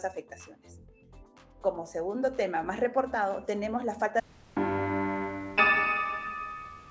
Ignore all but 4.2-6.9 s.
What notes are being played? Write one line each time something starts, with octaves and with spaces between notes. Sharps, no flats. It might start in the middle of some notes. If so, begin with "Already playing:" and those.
G2
D6 D#6 A6 C#7 D#7 E7